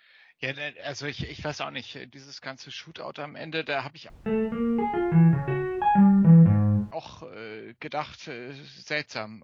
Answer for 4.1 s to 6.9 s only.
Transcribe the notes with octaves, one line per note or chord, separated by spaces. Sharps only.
A3
A#3
G#4
F4
E3
C#3
F#4
G#5
G3
E3
G#2